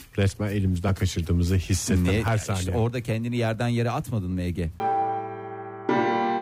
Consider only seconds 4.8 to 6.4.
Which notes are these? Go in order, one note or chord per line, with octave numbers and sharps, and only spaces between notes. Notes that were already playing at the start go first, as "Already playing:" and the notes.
Already playing: A2 G3 G5
A#2 G3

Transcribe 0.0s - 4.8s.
Resmen elimizden kaçırdığımızı hissettim Niye? her İşte saniye. orada kendini yerden yere atmadın mı Ege?